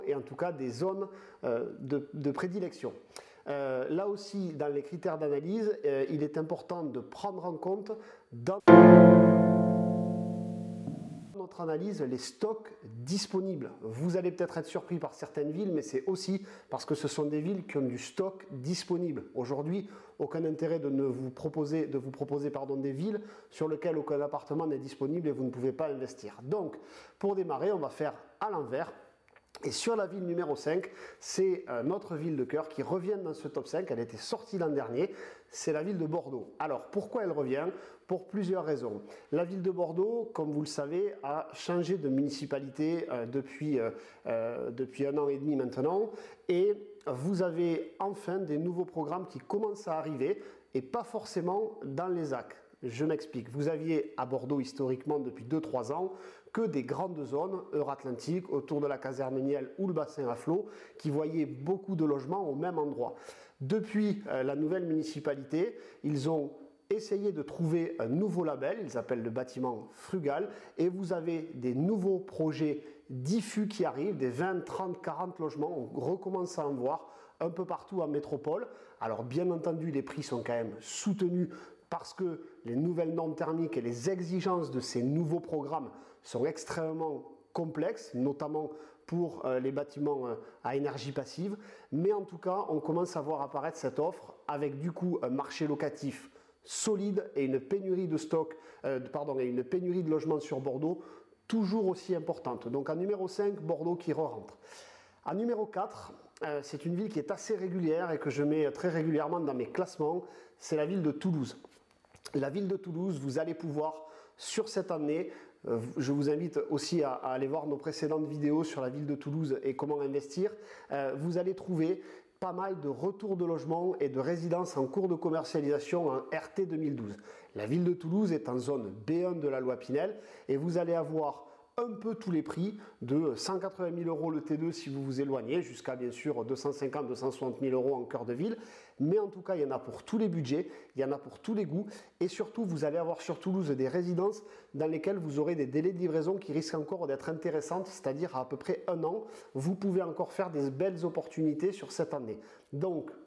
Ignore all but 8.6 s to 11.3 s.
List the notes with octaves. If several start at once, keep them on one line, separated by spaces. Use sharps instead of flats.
A2 E3 F3 F4